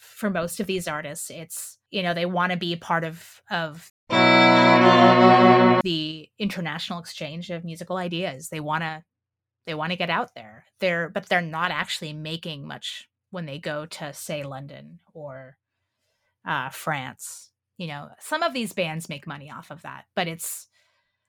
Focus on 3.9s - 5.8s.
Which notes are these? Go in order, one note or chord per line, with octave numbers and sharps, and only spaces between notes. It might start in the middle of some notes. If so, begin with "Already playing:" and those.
B2 F#3 E4
F4
F#4